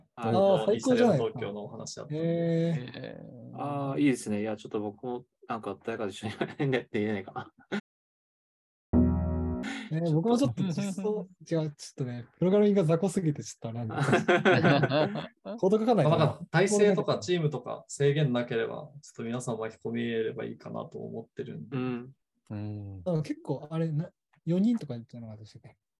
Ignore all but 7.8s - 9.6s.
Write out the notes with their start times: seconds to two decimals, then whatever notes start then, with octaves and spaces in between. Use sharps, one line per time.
8.93 B1 E2